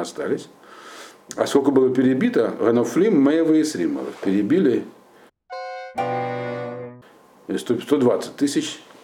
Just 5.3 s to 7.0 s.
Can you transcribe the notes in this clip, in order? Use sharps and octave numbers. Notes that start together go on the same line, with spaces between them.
C5 F#5
B2 F3 D4 F#4 B4 F5 G5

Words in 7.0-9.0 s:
100 120 тысяч